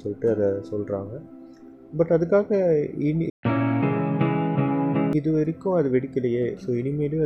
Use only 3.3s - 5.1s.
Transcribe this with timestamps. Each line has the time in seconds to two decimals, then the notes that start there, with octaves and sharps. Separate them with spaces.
3.45 A#2 A#3 C#4 E4
3.82 C#3 E3 G#3
4.20 C#3 E3 G#3
4.57 C#3 E3 G#3
4.95 C#3 E3 G#3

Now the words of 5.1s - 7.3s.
இது வரைக்கும் அது வெடிக்கலையே. ஸோ இனிமேலும்